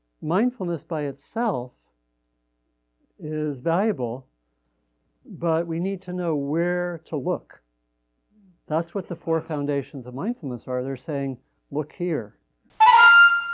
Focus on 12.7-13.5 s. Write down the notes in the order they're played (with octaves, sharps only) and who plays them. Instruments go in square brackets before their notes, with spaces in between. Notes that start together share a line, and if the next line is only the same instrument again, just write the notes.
[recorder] A5
B5
A#5
F6